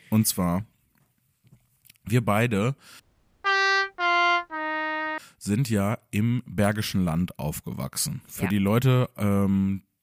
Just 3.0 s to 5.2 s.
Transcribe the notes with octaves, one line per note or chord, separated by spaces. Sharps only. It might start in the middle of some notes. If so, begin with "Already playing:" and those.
G4
F4
D#4